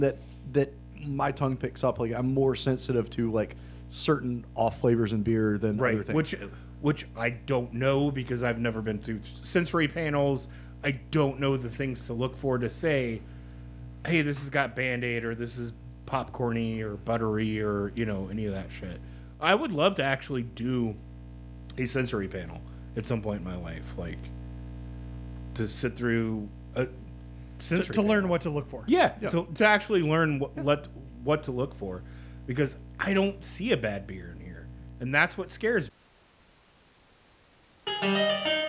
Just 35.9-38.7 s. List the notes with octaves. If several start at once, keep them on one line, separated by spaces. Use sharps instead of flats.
G#4
G3
D#5
D5
D#4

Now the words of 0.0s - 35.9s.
that that my tongue picks up. Like I'm more sensitive to like certain off flavors in beer than other right things. which which i don't know because i've never been through sensory panels i don't know the things to look for to say hey this has got band-aid or this is popcorny or buttery or you know any of that shit i would love to actually do a sensory panel at some point in my life like to sit through a To, to learn what to look for. Yeah, To, to actually learn what let, what to look for, because I don't see a bad beer in here, and that's what scares